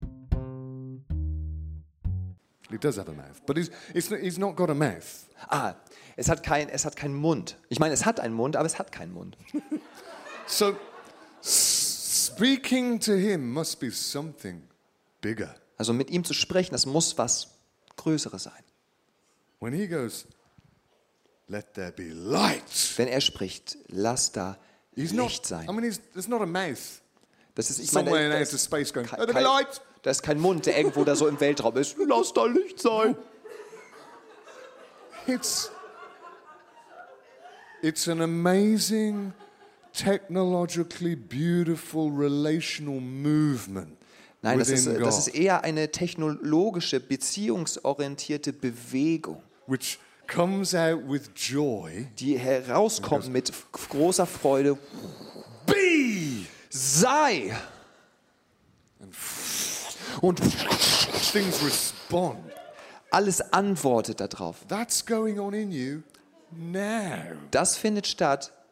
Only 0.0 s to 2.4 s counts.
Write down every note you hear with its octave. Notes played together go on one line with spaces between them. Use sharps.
C3
C3
D#2
F#2